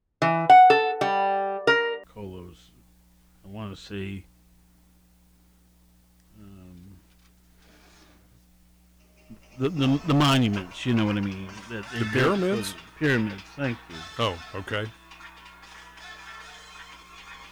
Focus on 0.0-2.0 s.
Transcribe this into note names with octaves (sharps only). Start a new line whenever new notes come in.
E3
F#5
A4
G3
A#4